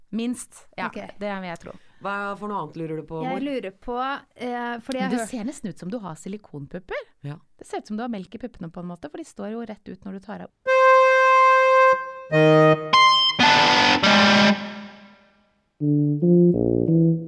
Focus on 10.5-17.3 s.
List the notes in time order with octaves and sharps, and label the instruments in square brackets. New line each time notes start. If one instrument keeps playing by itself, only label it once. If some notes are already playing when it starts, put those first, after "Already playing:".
[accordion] C5
D#3 D#5
[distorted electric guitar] C6
B3 D4
G3 G#3
[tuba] D3
F3
A#1
E3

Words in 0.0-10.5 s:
Minst. Ja, okay. det vil jeg tro. Hva for noe annet lurer du på, Jeg lurer på, eh, fordi Men jeg det hørt ser nesten ut som du har silikonpupper. Ja. Det ser ut som du har melk i puppene på en måte, for de står jo rett ut når du tar av.